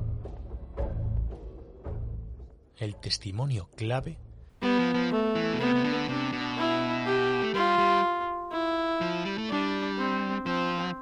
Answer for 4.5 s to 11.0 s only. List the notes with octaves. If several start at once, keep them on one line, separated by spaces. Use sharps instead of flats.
G3 B3
F3
F3
A3
E3
B2
C3 B3
C3
D3
C3 D4
B2
E4
G4
A3
G3 F4
G3
E4
F3
G3
A3
G3 D4
C4
F3 C4